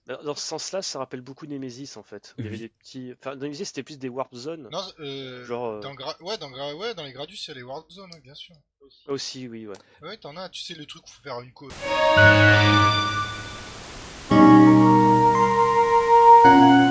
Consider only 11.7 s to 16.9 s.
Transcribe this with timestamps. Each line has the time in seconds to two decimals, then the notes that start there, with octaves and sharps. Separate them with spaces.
11.81 D#4 C#5
12.17 G#2 F#6
12.52 D6
14.31 B2 G3 C#4 D#4
14.67 A#4
15.35 C6
16.44 B2 C#4 F4 F#5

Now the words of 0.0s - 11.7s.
Dans ce sens-là, ça rappelle beaucoup Nemesis en fait. Il y avait des petits. Enfin, Nemesis c'était plus des warp zones. Non, euh, genre. Dans ouais, dans ouais, dans les Gradius, il y a les warp zones, bien sûr. Aussi, oui, ouais. Ouais, t'en as, tu sais, le truc où faut faire une,